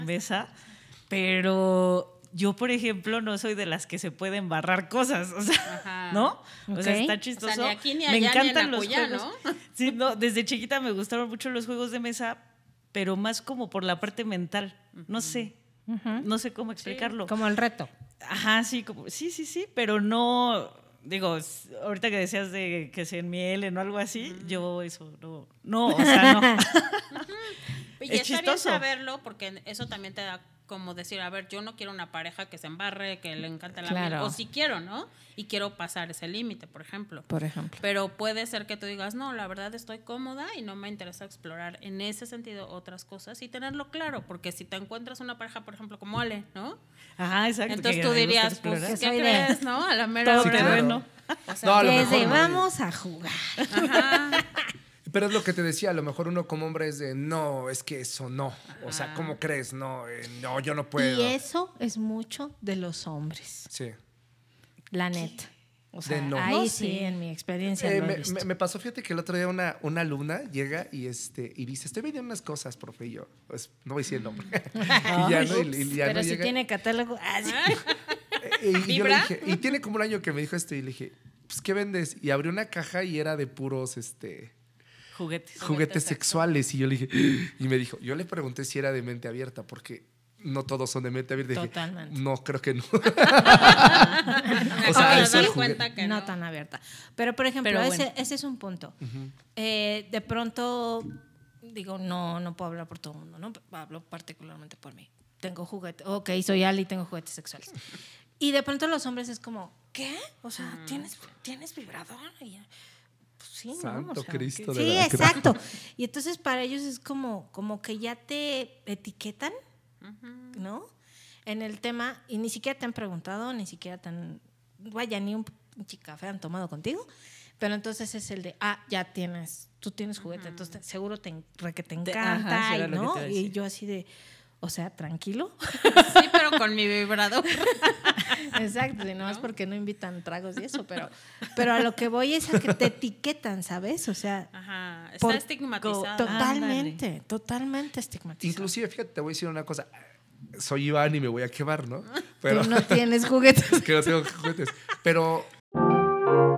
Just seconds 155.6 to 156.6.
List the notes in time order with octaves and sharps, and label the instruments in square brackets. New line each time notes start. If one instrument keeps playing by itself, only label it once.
[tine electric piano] D#2 F3 [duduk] G4
[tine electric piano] G5
[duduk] C#3 [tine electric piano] F4 A#4